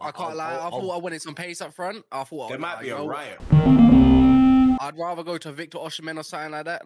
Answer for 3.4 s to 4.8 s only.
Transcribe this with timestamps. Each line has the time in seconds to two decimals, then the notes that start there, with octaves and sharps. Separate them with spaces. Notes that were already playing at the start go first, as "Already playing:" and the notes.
3.52 D#3
3.66 C4
3.79 A#3
3.91 C2 C3 C4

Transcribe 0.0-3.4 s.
I can't I'll- lie. I I'll- thought I wanted some pace up front. I thought There oh, might nah, be you a know, riot.